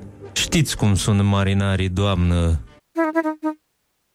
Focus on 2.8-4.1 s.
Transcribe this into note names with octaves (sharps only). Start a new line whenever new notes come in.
E4
D#4
E4
D#4
D#4